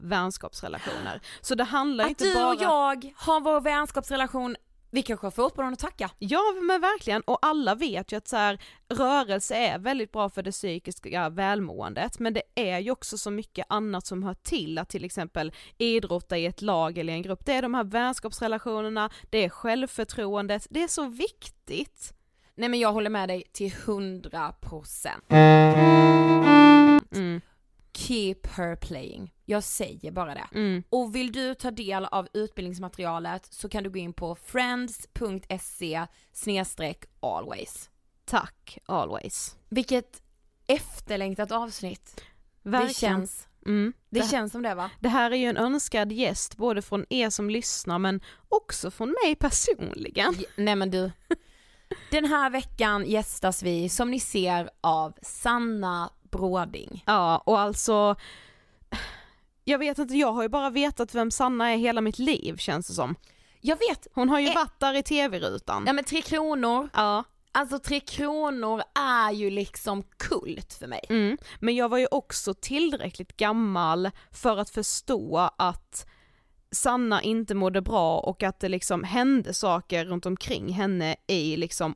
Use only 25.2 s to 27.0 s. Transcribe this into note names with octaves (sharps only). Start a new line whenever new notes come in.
D#3
D#3 E4
D4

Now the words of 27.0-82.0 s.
Mm. Keep her playing. Jag säger bara det. Mm. Och vill du ta del av utbildningsmaterialet så kan du gå in på friends.se always. Tack, always. Vilket efterlängtat avsnitt. Det Verkligen. känns, Mm. det Det- känns som det va? Det här är ju en önskad gäst både från er som lyssnar men också från mig personligen. Ja, Nej men du. Den här veckan gästas vi som ni ser av Sanna Bråding. Ja, och alltså jag vet inte, jag har ju bara vetat vem Sanna är hela mitt liv känns det som. Jag vet, Hon har ju Eh. varit där i tv-rutan. ja men Tre Kronor, Ja. alltså Tre Kronor är ju liksom kult för mig. Mm. Men jag var ju också tillräckligt gammal för att förstå att Sanna inte mådde bra och att det liksom hände saker runt omkring henne i liksom